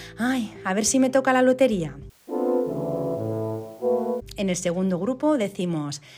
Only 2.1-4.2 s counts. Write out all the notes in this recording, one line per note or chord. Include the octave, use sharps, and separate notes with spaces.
B3 C4 D4 F4 A4 B4
D2 C#3 E3
A2
A3 A#3 F#4 B4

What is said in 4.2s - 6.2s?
En el segundo grupo decimos,